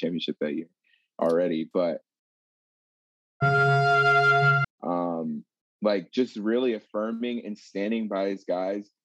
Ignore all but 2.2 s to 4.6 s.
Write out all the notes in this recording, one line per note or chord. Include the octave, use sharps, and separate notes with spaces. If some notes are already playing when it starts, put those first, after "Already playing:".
C#3 F5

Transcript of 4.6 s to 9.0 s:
um, like just really affirming and standing by his guys.